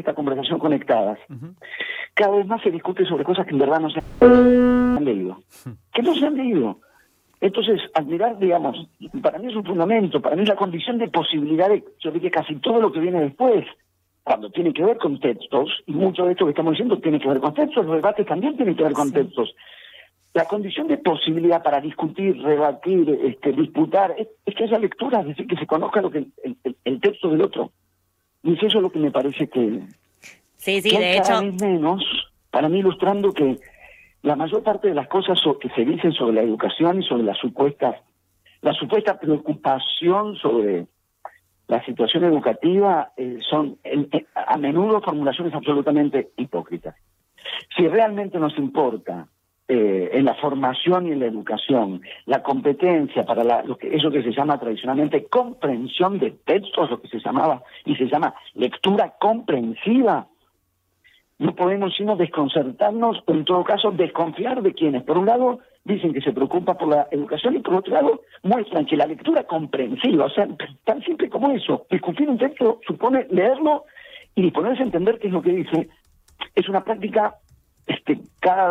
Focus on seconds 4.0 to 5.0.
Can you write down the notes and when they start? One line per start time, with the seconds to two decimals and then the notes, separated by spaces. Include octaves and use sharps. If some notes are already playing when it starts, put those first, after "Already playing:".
4.22 B3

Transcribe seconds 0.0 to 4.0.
esta conversación conectadas. Cada vez más se discute sobre cosas que en verdad no se